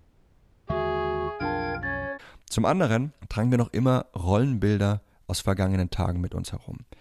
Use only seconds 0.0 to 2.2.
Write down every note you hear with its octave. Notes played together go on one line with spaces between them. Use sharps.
D#2 D3 G#3 F#4 G#4 E5
B1 F2 D4 F4 A#4 G5 A5 G#6
C#4 C#5 G#6 A6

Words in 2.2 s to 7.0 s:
Zum anderen tragen wir noch immer Rollenbilder aus vergangenen Tagen mit uns herum,